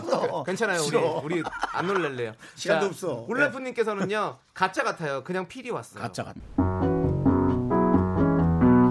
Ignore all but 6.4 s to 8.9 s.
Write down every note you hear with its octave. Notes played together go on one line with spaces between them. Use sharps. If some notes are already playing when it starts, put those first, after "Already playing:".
F#2
E3 C#4 F#4 B4
F#1
F#2 C#3 F#3 B3
B2
F#3 B3 E4 G#4
F#2
E3 G#3 C#4
E2
B2 F#3 B3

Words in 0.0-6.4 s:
그만해요. 괜찮아요. 우리 싫어. 우리 안 놀랄래요. 시간도 자, 없어. 울라프님께서는요 가짜 같아요. 그냥 필이 왔어요. 가짜 같다.